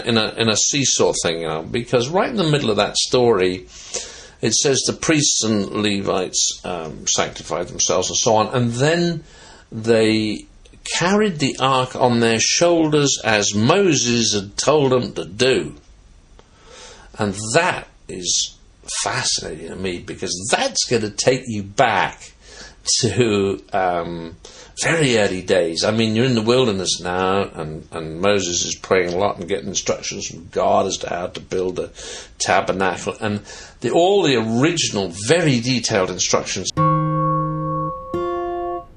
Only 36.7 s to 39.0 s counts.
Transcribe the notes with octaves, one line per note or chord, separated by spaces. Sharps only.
D#3 C5 C#6
F4